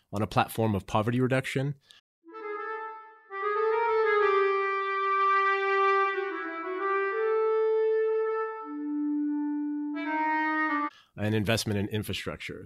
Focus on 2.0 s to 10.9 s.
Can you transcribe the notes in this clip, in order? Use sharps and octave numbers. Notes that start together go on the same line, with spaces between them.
E4
A4
G#4
A4
G4
G#4
A4
A#4
A4
G#4
G4
G4
F#4
E4
E4
F#4
G4
A4
A4
A4
D4
E4
D#4
D4